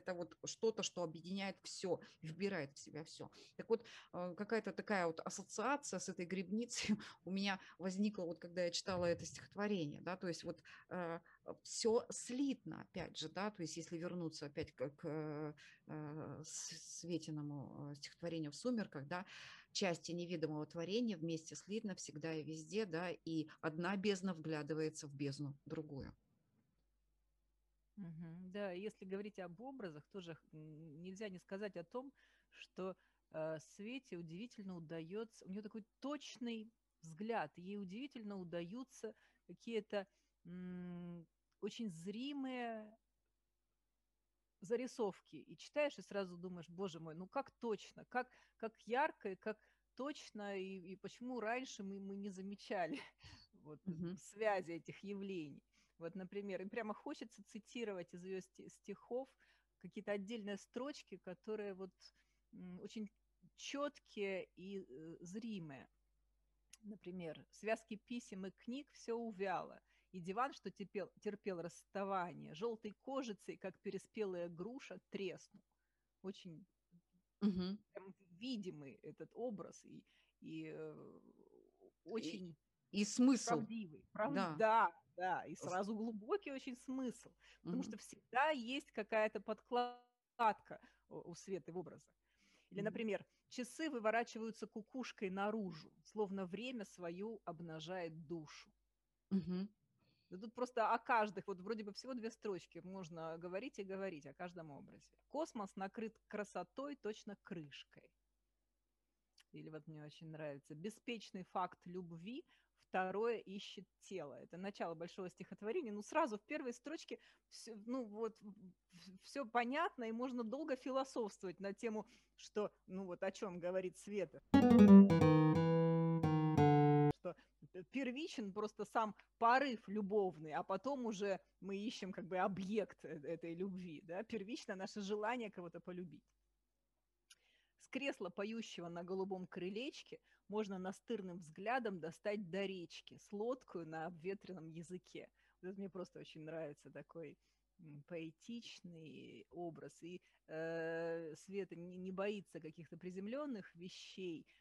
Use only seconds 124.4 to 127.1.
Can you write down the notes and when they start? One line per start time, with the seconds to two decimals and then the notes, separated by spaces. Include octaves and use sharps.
124.54 C#4
124.62 B3
124.70 A#3
124.79 G#3
124.88 G3
125.10 E3
125.21 D#3
125.55 E3
126.23 D#3
126.57 D3